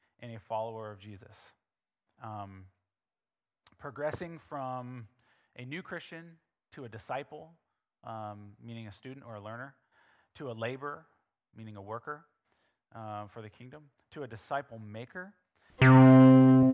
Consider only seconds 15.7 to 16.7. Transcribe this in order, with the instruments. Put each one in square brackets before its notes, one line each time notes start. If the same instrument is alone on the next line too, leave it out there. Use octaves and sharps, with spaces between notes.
[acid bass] C3 [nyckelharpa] C4